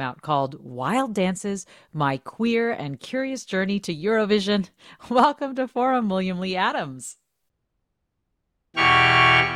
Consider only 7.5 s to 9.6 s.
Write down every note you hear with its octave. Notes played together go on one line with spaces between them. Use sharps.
E2 B2 E3 G4 C#6 F6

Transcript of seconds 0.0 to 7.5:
out called Wild Dances My Queer and Curious Journey to Eurovision. Welcome to Forum, William Lee Adams.